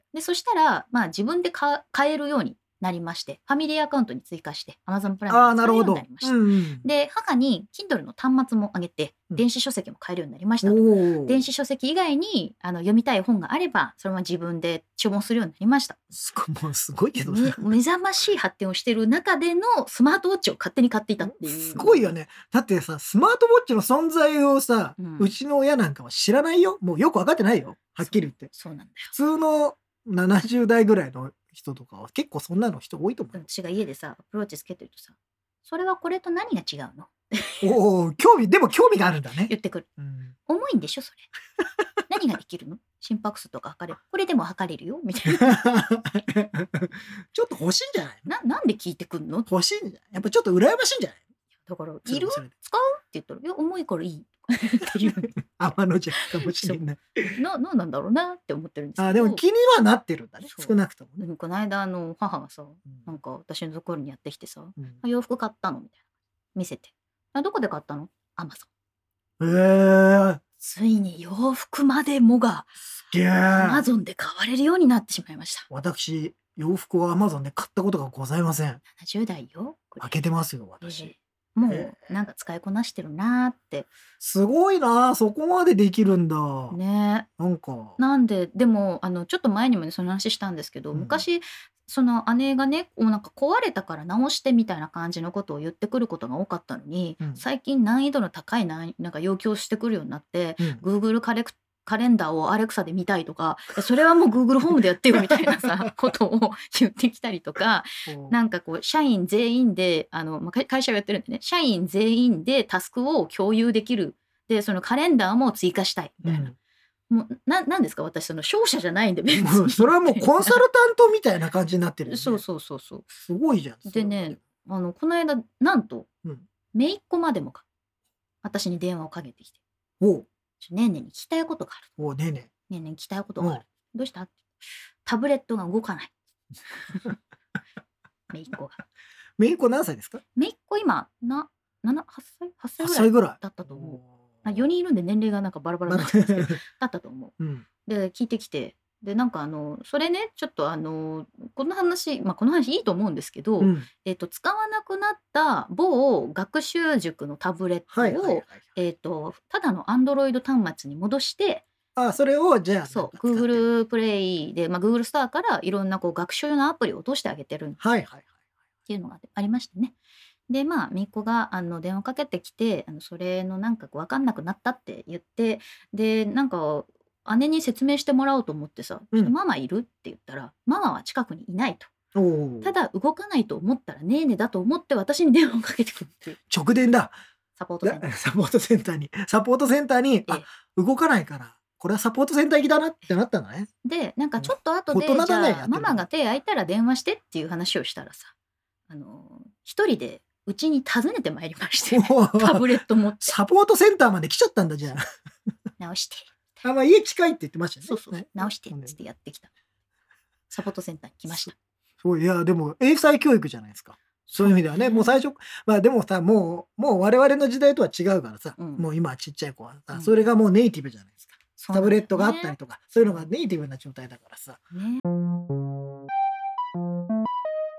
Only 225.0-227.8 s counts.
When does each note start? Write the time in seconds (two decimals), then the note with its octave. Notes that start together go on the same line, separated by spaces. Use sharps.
225.05 F3
225.49 C#3
226.09 G5
226.58 B5
226.74 F3
227.09 A3
227.25 B5
227.45 D#5